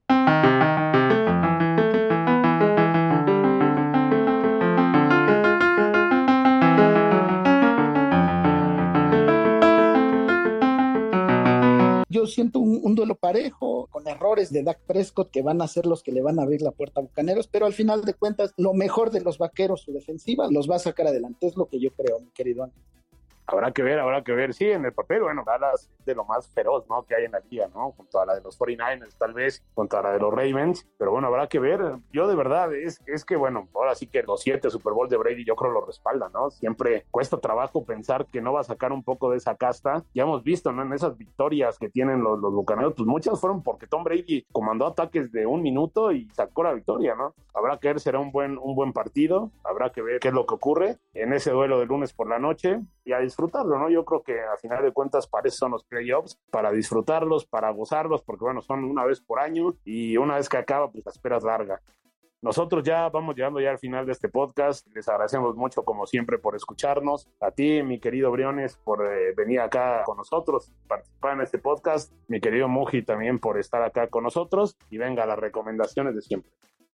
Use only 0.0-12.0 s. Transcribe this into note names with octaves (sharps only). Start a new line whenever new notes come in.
C4
D#3
C3
D#3
D#3
C3
A3
F2
E3
E3
A3
A3
E3
B3
E3
G#3
E3
E3
D3
G3
C4
D3
D3
C4
A3
C4
A3
F3
C4
D3
F4
G#3
F4
F4
G#3
F4
C4
C4
C4
E3
G#3
E3
F#3
F#3
C#4
A#3
D3
C#4
F2
F2
D3
F2
F2
D3
A3
E4
A3
E4
A3
C4
A3
F4
A3
C4
C4
A3
F#3
B2
B2
B3
F#3